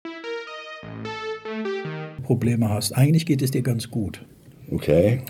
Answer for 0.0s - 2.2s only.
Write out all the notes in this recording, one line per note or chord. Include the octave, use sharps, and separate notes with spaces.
E4
A#4
D#5
A1
A4
A3
G4
D#3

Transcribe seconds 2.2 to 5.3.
Probleme hast. Eigentlich geht es dir ganz gut. Okay.